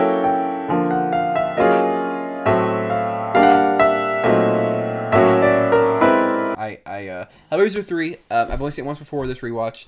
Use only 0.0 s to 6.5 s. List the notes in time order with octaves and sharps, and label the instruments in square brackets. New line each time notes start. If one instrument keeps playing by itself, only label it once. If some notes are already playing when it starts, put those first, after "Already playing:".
Already playing: [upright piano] F#3 A#3 C#4 E4 A4 [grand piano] G5
[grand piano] G5
[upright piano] D3 F3 A#3
[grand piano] F#5
F5
E5
[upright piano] F#3 A#3 C#4 F4 G#4 [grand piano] D#5
[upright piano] A2 F#3 A3 C4 [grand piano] E5
[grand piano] F5
[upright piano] G3 A#3 D4 G4 [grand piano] F5
[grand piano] F#5
F5
E5
[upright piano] A#2 F#3 A3 C4 D#4 [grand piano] E5
[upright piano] A2 F#3 A#3 C#4 F#4 [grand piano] E5
[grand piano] D5
A#4
[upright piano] G#3 C4 E4 [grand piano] B4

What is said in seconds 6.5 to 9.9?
I I uh, Hellraiser three. Um, I've only seen it once before this rewatch.